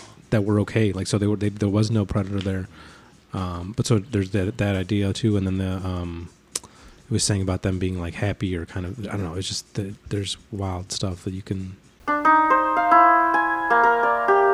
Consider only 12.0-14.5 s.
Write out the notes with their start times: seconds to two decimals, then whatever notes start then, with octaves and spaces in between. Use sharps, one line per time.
12.08 D4
12.25 D#4
12.50 C5
12.76 F5
12.91 E4
13.34 G#5
13.70 A#3
13.83 A#4
14.03 D5
14.28 G4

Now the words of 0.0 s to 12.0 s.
that were okay. Like so, they were they, there was no predator there. Um, but so there's that that idea too, and then the um, it was saying about them being like happy or kind of I don't know. It's just that there's wild stuff that you can